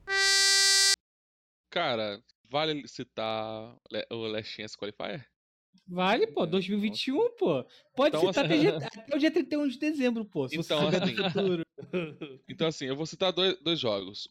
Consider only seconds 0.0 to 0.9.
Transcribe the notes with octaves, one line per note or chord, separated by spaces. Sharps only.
G4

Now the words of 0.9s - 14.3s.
Cara, vale citar o Last Chance Qualifier? Vale, pô, É, 2021, pô. Pode Então, citar até, dia- até o dia 31 de dezembro, pô. Então, assim, futuro. Então, assim, eu vou citar dois, dois jogos.